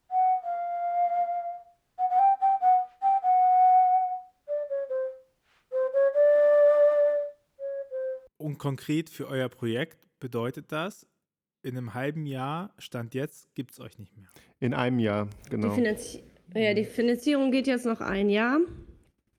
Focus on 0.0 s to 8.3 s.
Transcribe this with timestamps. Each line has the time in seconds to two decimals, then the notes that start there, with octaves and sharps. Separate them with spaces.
0.11 F#5
0.43 F5
1.98 F#5
2.10 F#5
2.19 G5
2.41 G5
2.61 F#5
3.03 G5
3.23 F#5
4.48 D5
4.69 C#5
4.89 C5
5.72 C5
5.93 C#5
6.14 D5
7.60 C#5
7.91 C5